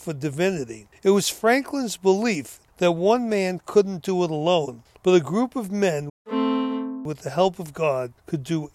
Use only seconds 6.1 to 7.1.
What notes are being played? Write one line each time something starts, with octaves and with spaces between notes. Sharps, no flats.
A3 C4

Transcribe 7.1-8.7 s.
with the help of God could do